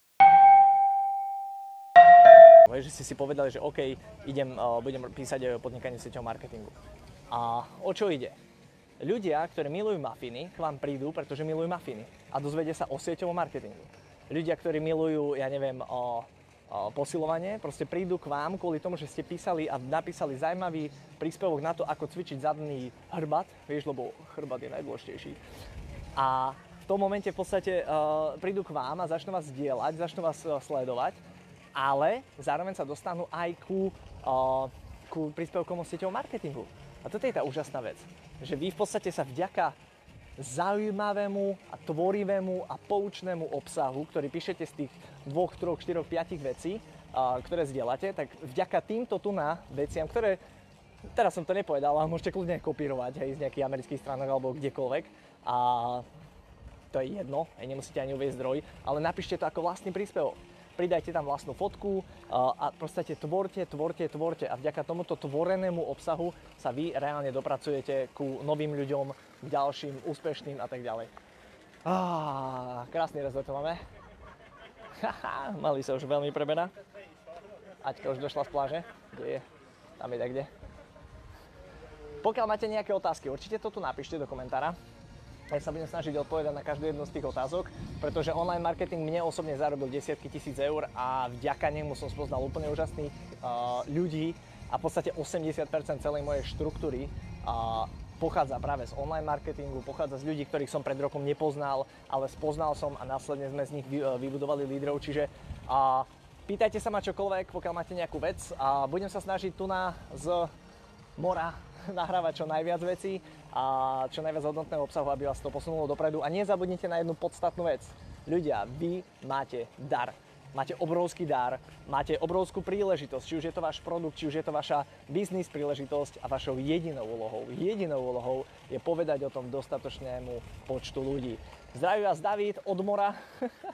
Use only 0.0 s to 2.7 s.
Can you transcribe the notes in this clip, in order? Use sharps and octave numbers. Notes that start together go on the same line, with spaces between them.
G5
F5
E5